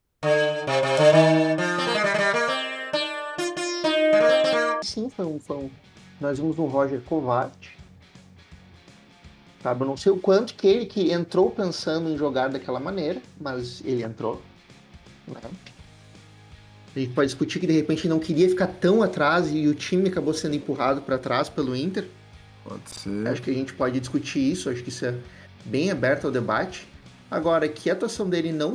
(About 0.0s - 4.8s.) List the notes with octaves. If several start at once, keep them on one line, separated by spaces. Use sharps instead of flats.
D3
C3
C3
D3
D#3
F3
C4
A#3
G#3
G3
G#3
G3
A#3
C4
D4
F4
F4
D#4
G#3
A#3
C4
C4
A#3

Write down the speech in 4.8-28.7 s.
sim, foi um, foi um... nós vimos um Roger covarde. Sabe? Eu não sei o quanto que ele que entrou pensando em jogar daquela maneira, mas ele entrou. Né? A gente pode discutir que de repente não queria ficar tão atrás e o time acabou sendo empurrado para trás pelo Inter. Pode ser. Acho que a gente pode discutir isso, acho que isso é bem aberto ao debate. Agora, que a atuação dele não